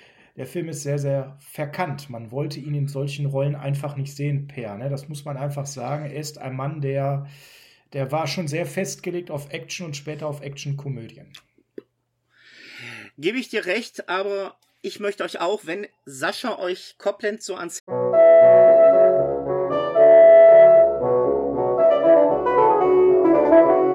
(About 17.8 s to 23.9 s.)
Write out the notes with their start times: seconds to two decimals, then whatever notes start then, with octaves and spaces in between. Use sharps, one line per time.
17.88 B2 F#3
18.13 E2 E5
18.40 B2 F#3
18.66 C#2
18.92 C#3 F#3
19.17 C#2
19.44 C#3 F#3
19.70 E2 D5
19.96 D3 F#3 E5
20.22 E2
20.48 D3 F#3
20.74 C#2
21.00 B2 F#3
21.25 C#2
21.52 B2 F#3
21.78 C#2 E5
21.90 D5
22.04 C#3 E3 E4
22.17 D4
22.29 C#2 F#4
22.46 B4
22.56 C#3 E3 A4
22.70 G#4
22.81 D2 F#4
23.08 C#3 E3
23.24 E4
23.33 D2 D4
23.44 D4
23.51 E4
23.60 C#3 E3
23.69 F#4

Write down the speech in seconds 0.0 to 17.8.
Der Film ist sehr, sehr verkannt. Man wollte ihn in solchen Rollen einfach nicht sehen, Per. Ne? Das muss man einfach sagen. Er ist ein Mann, der der war schon sehr festgelegt auf Action und später auf Action-Komödien. Gebe ich dir recht, aber ich möchte euch auch, wenn Sascha euch Copland so ans